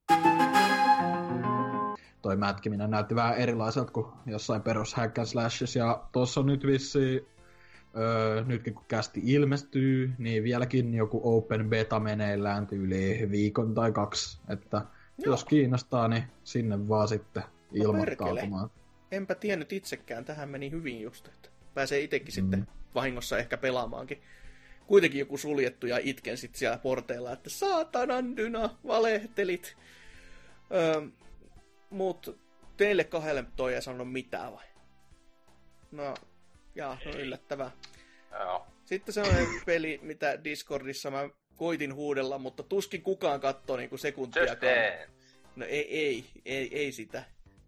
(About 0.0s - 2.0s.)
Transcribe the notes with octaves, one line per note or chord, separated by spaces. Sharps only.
E3 G#5
E3 A5
C4 G#5
G3 G#5
C4
C4
F3
F3
B2
G#3
C4
G#3